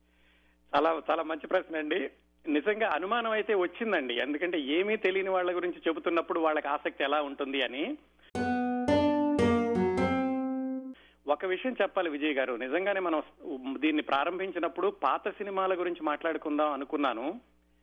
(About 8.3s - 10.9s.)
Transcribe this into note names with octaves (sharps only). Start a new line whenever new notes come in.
B3
D4
A#3
F#3
C4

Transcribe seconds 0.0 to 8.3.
చాలా చాలా మంచి ప్రశ్న అండి. నిజంగా అనుమానం అయితే వచ్చిందండి. ఎందుకంటే ఏమీ తెలియని వాళ్ళ గురించి చెబుతున్నప్పుడు వాళ్ళకి ఆసక్తి ఎలా ఉంటుంది అని.